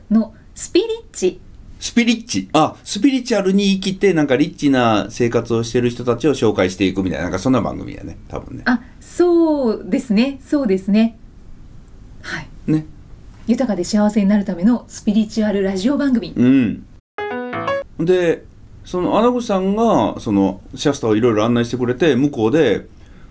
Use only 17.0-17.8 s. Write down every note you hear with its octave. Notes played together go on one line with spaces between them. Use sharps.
G#4
B3
A1
C#5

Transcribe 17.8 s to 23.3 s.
でその穴口さんがそのシャスタをいろいろ案内してくれて向こうで